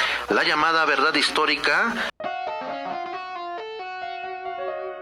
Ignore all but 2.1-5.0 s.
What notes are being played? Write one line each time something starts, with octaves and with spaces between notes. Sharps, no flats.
D#5
F#4 F5
A4 D#5
C4
C#4 F5
F#4
F4 F#5
F4
F#4
F4
A4
F#4
F5
F#5
F5
C#5
D#5